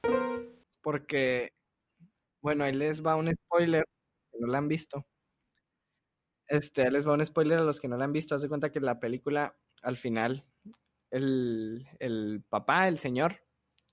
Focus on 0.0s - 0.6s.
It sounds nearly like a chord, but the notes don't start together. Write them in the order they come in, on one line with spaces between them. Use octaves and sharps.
A#4 B3 C5